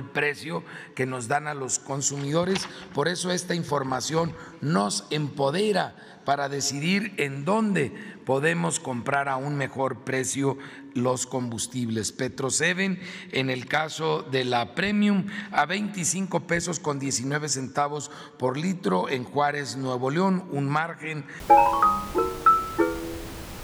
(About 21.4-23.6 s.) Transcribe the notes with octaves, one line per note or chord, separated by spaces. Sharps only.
E4 A#4 C#5 G#5
A#5
B5
C#6
D#6
D#4 F#4 A#4
E6
E4 G#4 B4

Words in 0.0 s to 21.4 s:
precio que nos dan a los consumidores. Por eso esta información nos empodera para decidir en dónde podemos comprar a un mejor precio los combustibles. Petro 7 en el caso de la Premium a 25 pesos con 19 centavos por litro en Juárez, Nuevo León, un margen